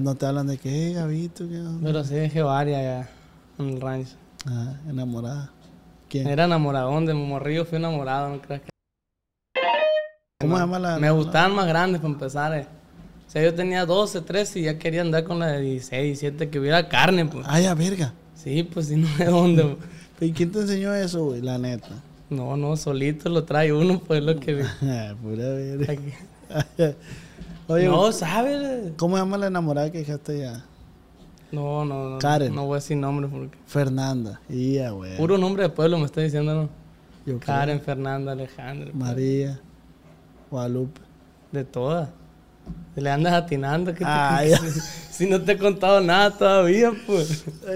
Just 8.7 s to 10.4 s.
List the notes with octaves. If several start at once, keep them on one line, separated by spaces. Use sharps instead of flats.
C5
F5
A#5
D5
D#5